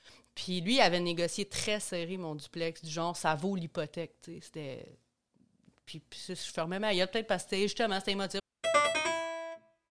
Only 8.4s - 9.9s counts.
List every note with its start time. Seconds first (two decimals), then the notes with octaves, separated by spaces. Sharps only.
8.64 E5
8.74 D4
8.85 E5
8.95 D#4
9.05 E4